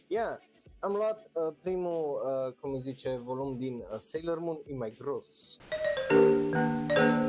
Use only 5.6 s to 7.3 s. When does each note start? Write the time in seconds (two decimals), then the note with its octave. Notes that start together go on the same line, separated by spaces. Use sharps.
5.72 D#5
5.85 D5
5.97 C5
6.10 D#3 A#3 D4 G4 A#4
6.53 D#3 A#3 D4
6.90 D5
6.96 D#3 A#3 D4 G#4 C5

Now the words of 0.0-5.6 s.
Yeah. Am luat uh, primul, uh, cum zice, volum din uh, Sailor Moon, e mai gros